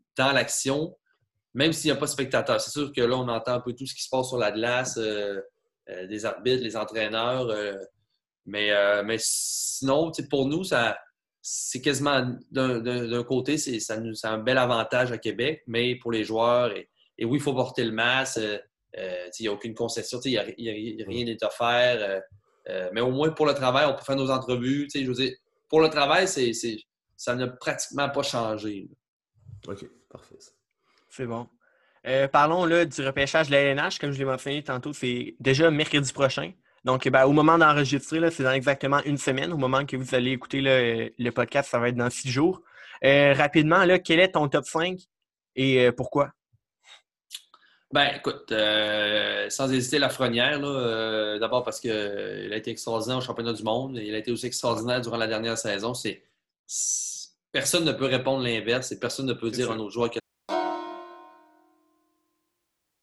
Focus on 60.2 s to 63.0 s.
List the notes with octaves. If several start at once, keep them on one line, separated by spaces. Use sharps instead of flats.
D4 D#4 F4 E5 F#5